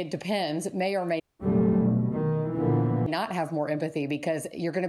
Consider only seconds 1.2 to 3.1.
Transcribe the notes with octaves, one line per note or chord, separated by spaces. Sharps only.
F1 A#2 D3 F#3 G3 A3
B2
D#3
A#2 D3 E3 F3 A#3 B3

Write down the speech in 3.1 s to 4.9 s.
not have more empathy because you're going to